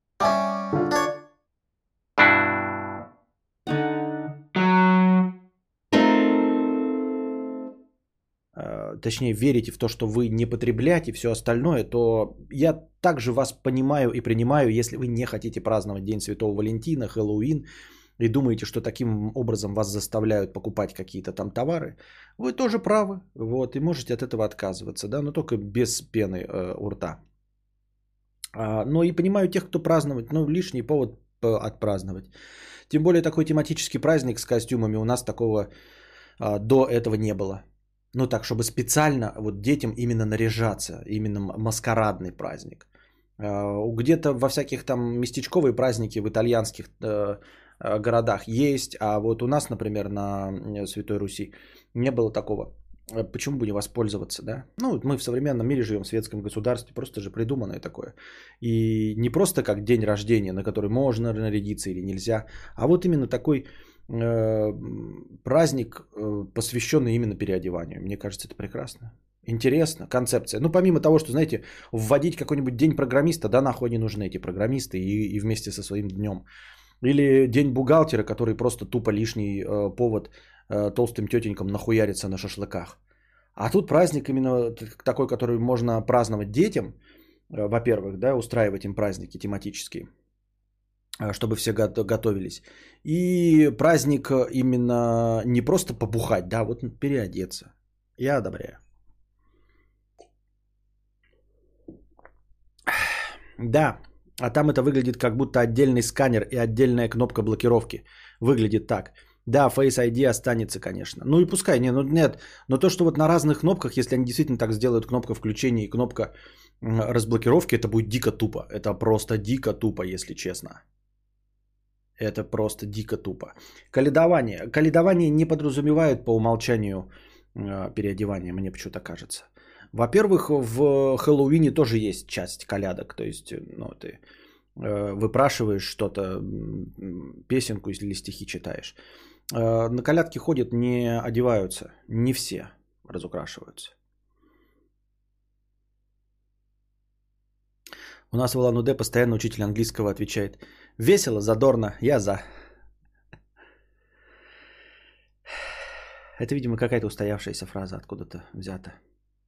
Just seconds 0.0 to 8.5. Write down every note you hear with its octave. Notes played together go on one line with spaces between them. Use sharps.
G3 C#4 E5 G#5 D6
D3 F4
D4 C#5
G2 B2 D4 E4 F#4
D3 D#4 F#5
F#3
A3 C4 D#4 F4 A4 A#4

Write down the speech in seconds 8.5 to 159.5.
Э, точнее верите в то, что вы не потребляете все остальное, то я также вас понимаю и принимаю, если вы не хотите праздновать День Святого Валентина, Хэллоуин, и думаете, что таким образом вас заставляют покупать какие-то там товары, вы тоже правы, вот, и можете от этого отказываться, да, но только без пены э, у рта. А, но и понимаю тех, кто праздновать, ну, лишний повод отпраздновать. Тем более такой тематический праздник с костюмами у нас такого а, до этого не было. Ну так, чтобы специально вот детям именно наряжаться, именно маскарадный праздник. Э, где-то во всяких там местечковые праздники в итальянских э, городах есть, а вот у нас, например, на Святой Руси не было такого. Почему бы не воспользоваться, да? Ну, мы в современном мире живем, в светском государстве, просто же придуманное такое. И не просто как день рождения, на который можно нарядиться или нельзя, а вот именно такой Э, праздник, э, посвященный именно переодеванию. Мне кажется, это прекрасно. Интересно, концепция. Ну, помимо того, что, знаете, вводить какой-нибудь день программиста, да, нахуй не нужны эти программисты и, и вместе со своим днем. Или день бухгалтера, который просто тупо лишний э, повод э, толстым тетенькам нахуяриться на шашлыках. А тут праздник именно такой, который можно праздновать детям, э, во-первых, да, устраивать им праздники тематические– Э, чтобы все готовились. И праздник э, именно не просто побухать, да, вот переодеться. Я одобряю. Да, а там это выглядит как будто отдельный сканер и отдельная кнопка блокировки. Выглядит так. Да, Face ID останется, конечно. Ну и пускай, не, ну нет. Но то, что вот на разных кнопках, если они действительно так сделают, кнопка включения и кнопка разблокировки, это будет дико тупо. Это просто дико тупо, если честно. Это просто дико тупо. Каледование. Каледование не подразумевает по умолчанию э, переодевания, мне почему-то кажется. Во-первых, в Хэллоуине тоже есть часть колядок. То есть, ну, ты э, выпрашиваешь что-то, песенку или стихи читаешь. Э, на колядки ходят, не одеваются. Не все разукрашиваются. У нас в Улан-Удэ постоянно учитель английского отвечает. Весело, задорно, я за. Это, видимо, какая-то устоявшаяся фраза откуда-то взята.